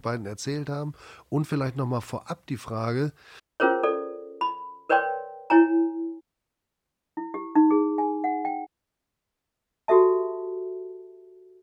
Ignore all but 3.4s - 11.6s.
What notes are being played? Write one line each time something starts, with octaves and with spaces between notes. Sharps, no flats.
C#4 F4 G#4 A#4 C5 C#5
A4 D5
B5
A#4 B4 C#5 D5 G5 C6
E4 C#5 G#5 A#5
E4
G4
D#4
G#4
G#5
F#5
G5
F#4 G4 A4 E5 A5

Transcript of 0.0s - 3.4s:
beiden erzählt haben? Und vielleicht nochmal vorab die Frage,